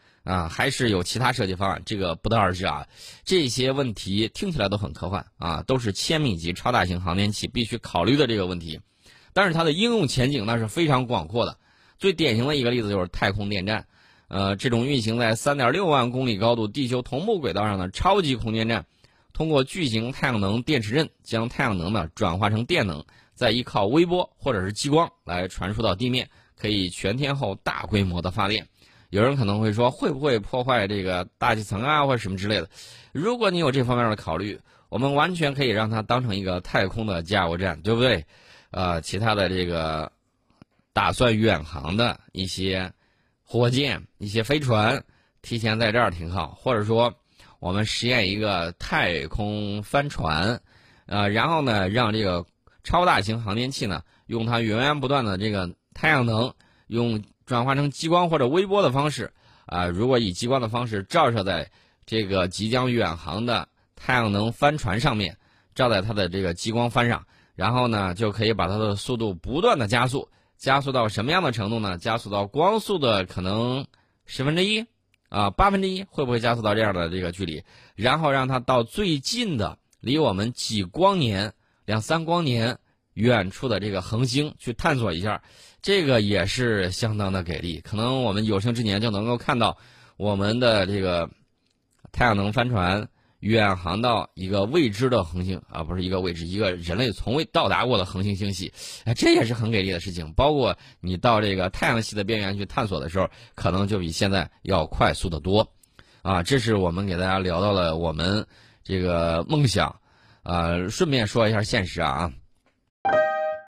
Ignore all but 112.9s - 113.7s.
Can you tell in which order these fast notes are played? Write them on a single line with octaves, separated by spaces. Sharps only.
G5 G6 D#5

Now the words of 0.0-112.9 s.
啊，还是有其他设计方案？这个不得而知啊。这些问题听起来都很科幻啊，都是千米级超大型航天器必须考虑的这个问题。但是它的应用前景那是非常广阔的，最典型的一个例子就是太空电站，呃，这种运行在三点六万公里高度地球同步轨道上的超级空间站，通过巨型太阳能电池阵将太阳能呢转化成电能，再依靠微波或者是激光来传输到地面，可以全天候大规模的发电。有人可能会说，会不会破坏这个大气层啊，或者什么之类的？如果你有这方面的考虑，我们完全可以让它当成一个太空的加油站，对不对？呃，其他的这个打算远航的一些火箭、一些飞船，提前在这儿停靠，或者说我们实验一个太空帆船，呃，然后呢，让这个超大型航天器呢，用它源源不断的这个太阳能，用转化成激光或者微波的方式，啊，如果以激光的方式照射在这个即将远航的太阳能帆船上面，照在它的这个激光帆上。然后呢，就可以把它的速度不断的加速，加速到什么样的程度呢？加速到光速的可能十分之一，啊，八分之一，会不会加速到这样的这个距离？然后让它到最近的，离我们几光年、两三光年远处的这个恒星去探索一下，这个也是相当的给力。可能我们有生之年就能够看到我们的这个太阳能帆船。远航到一个未知的恒星啊，不是一个未知，一个人类从未到达过的恒星星系，哎，这也是很给力的事情。包括你到这个太阳系的边缘去探索的时候，可能就比现在要快速的多，啊，这是我们给大家聊到了我们这个梦想，啊，顺便说一下现实啊，